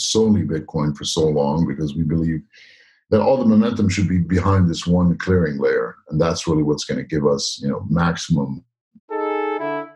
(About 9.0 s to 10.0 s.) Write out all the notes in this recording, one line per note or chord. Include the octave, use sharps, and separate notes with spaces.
D#4 G#4 A4
D3 E4